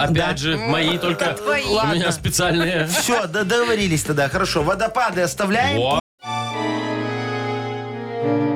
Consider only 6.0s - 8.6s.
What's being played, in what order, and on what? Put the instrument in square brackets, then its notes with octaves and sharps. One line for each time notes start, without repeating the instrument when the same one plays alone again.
[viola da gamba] A#2 [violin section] F#5 A5 D6
[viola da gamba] A#2 C4 G#4 [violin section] A3 D#4 B5
[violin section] F#5
A#3
[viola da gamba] A#2 C#3 D4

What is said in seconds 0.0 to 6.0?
Опять же, мои только твои. у меня Ладно. специальные. Все, договорились тогда. Хорошо, водопады оставляем, Во.